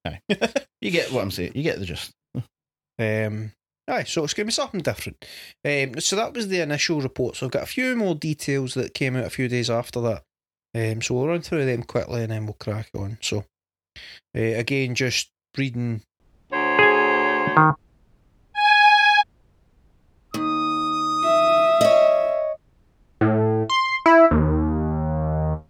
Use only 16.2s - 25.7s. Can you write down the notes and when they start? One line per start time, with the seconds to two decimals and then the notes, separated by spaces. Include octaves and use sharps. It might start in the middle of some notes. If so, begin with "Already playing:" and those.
16.52 D2 C5 C#5
16.79 G#4 G#5
17.57 D#3
18.53 G#5
20.34 D#2 D#6
21.24 E5
21.81 C#5 D#5
23.21 A2
23.69 C6
24.06 E4
24.31 D#2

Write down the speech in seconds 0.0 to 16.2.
Aye. you get what I'm saying you get the gist Um. Aye. So it's going to be something different. Um. So that was the initial report. So I've got a few more details that came out a few days after that. Um. So we'll run through them quickly and then we'll crack on. So, uh, again, just reading